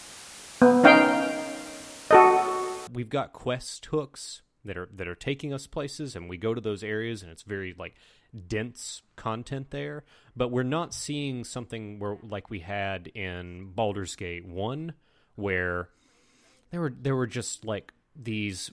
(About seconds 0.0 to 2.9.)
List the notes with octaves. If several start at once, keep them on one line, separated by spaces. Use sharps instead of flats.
B3
C#4 D#4 F5 G5
F#4 A4 D#5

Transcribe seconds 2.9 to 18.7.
we've got quest hooks that are that are taking us places, and we go to those areas, and it's very like dense content there. But we're not seeing something where like we had in Baldur's Gate one, where there were there were just like these